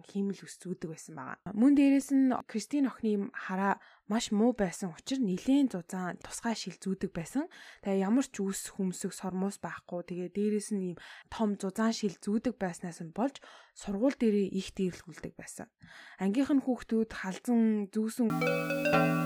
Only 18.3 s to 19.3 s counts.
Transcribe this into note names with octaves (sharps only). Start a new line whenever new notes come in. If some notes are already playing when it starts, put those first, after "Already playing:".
Already playing: E3 B3 D4
B4
C#5
C#5
D5
E3 B3 D4 C#5